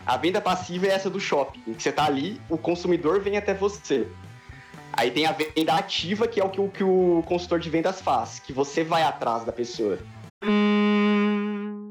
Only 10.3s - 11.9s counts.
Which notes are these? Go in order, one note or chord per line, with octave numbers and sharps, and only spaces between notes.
G#3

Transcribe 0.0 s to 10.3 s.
A venda passiva é essa do shopping. Que você tá ali, o consumidor vem até você. Aí tem a venda ativa, que é o que, o que o consultor de vendas faz, que você vai atrás da pessoa.